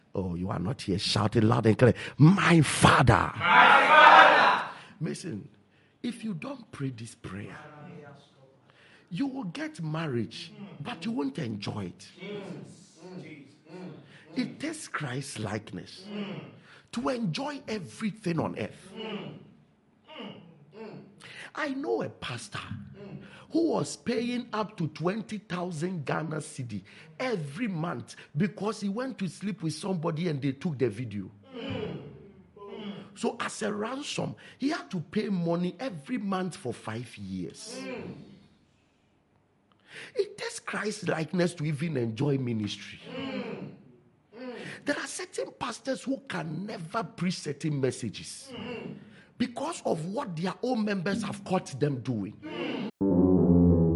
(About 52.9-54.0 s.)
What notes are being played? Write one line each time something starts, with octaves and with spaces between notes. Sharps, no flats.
G2
F2
F#2
E2
F2
E2